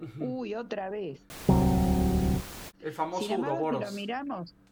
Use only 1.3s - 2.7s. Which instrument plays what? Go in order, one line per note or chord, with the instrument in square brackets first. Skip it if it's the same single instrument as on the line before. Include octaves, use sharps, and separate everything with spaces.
[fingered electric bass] D1 C2 C3 F#3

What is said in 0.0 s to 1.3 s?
Uy, otra vez.